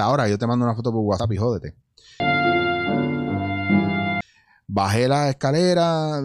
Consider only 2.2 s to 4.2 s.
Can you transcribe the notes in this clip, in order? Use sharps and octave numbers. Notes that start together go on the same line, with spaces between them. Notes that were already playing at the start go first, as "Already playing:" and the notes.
Already playing: F2 D3 F#3 B3 D4 F5
F2
D3 F#3 B3 D4
G2 F5
E3 G3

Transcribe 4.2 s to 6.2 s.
Bajé la escalera,